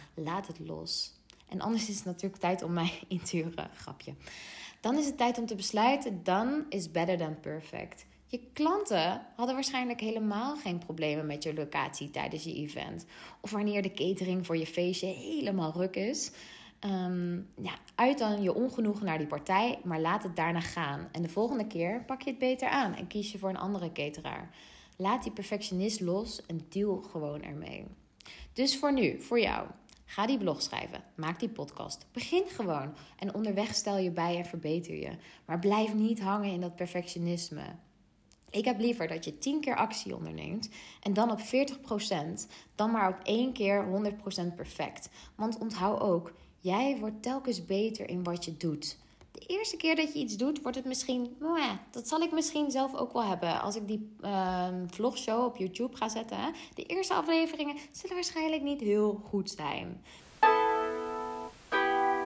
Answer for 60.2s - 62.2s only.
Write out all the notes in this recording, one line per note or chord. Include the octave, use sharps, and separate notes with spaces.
B3 E4 A4 A5
B3 E4 G4 G5